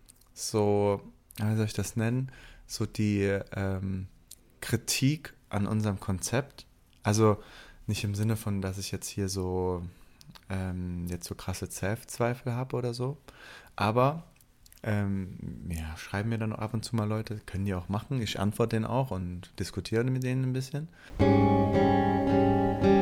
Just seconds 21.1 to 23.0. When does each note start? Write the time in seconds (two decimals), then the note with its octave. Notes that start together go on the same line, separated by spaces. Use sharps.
21.20 G#2 G3 C#4
21.73 G#2 G3 C#4
22.27 G#2 G3 C#4
22.82 G3 C#4